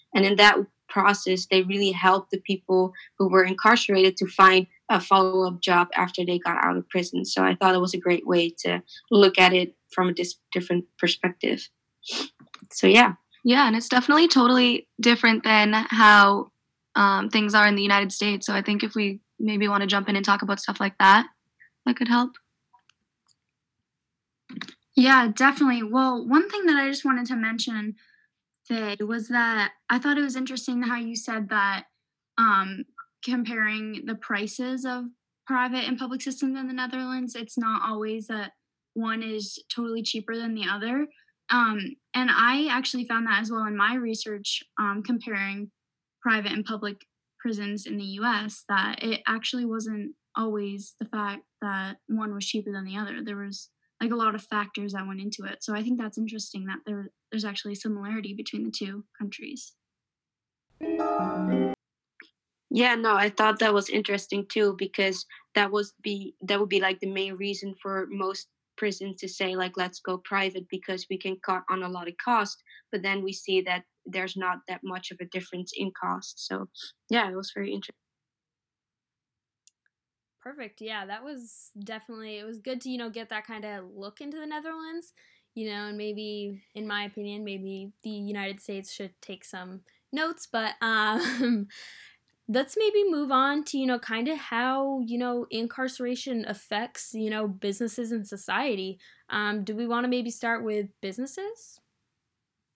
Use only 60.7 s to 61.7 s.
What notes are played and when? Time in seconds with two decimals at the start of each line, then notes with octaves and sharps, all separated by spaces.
60.81 D#4 E4 G#4
60.99 D#5 F5 G#5 A5 D#6 E6
61.19 F#3 D#4 D#5
61.48 B3 C4 G4